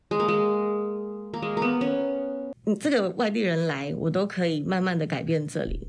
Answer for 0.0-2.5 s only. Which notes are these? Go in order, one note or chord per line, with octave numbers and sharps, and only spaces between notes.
G#3
A#3
G#3
A#3
G#3
A#3 B3
C#4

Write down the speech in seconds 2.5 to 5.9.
你这个外地人来，我都可以慢慢的改变这里。